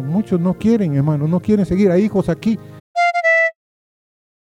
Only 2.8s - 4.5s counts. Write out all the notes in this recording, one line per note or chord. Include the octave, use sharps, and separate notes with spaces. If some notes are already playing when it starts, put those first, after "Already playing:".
F5
F5
E5